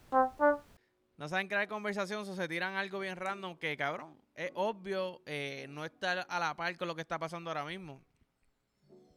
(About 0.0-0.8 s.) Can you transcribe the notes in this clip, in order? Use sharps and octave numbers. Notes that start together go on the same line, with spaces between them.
C4
D4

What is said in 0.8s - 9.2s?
No saben crear conversación, o se tiran algo bien random que, cabrón, es obvio eh, no estar a la par con lo que está pasando ahora mismo.